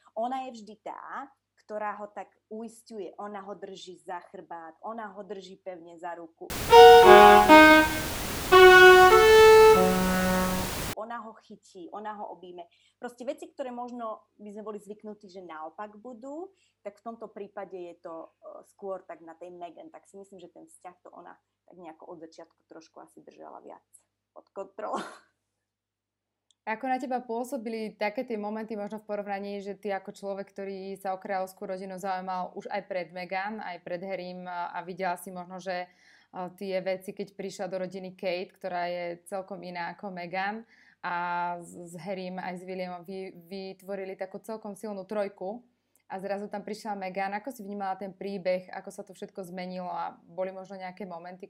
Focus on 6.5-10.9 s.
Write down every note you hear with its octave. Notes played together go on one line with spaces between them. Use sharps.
A#4 F#5
G#3 F#4
D#4
F#4
A4
F#3